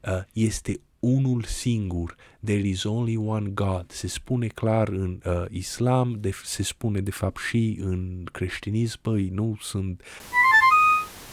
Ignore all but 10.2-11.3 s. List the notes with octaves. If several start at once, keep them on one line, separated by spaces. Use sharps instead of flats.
B5
C6
A5
C6
D#6